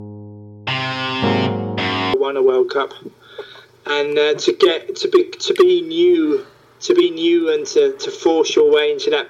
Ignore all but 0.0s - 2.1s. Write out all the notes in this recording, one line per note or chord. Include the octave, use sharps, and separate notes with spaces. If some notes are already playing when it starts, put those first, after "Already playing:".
Already playing: G#2
C3
G#2 F#3 A#3
F#2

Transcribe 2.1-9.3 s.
won a World Cup, and uh, to get to be to be new to be new and to, to force your way into that